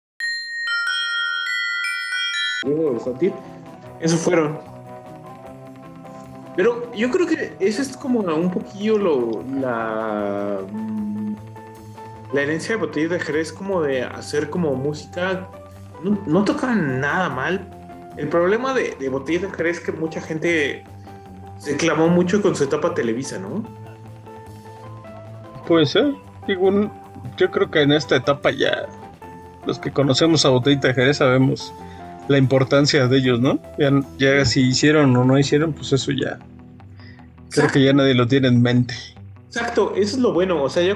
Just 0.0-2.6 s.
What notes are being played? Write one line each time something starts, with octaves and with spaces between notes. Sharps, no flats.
A#6
F6
F#6
B6
D7
F#6
A6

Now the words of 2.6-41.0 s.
grupo versátil. Eso fueron. Pero yo creo que eso es como un poquillo lo, la, mm, la herencia de Botella de Jerez, como de hacer como música. No, no tocan nada mal. El problema de, de Botella de Jerez es que mucha gente se clamó mucho con su etapa Televisa, ¿no? Puede ser. Digo, yo creo que en esta etapa ya los que conocemos a Botellita de Jerez sabemos la importancia de ellos, ¿no? Ya, ya si hicieron o no hicieron, pues eso ya. Creo que ya nadie lo tiene en mente. Exacto, eso es lo bueno. O sea, ya